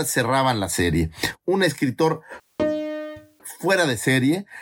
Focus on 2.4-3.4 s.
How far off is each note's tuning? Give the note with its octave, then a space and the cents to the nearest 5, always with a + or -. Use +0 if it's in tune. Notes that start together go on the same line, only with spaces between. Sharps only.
D#4 -35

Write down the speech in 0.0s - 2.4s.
cerraban la serie. Un escritor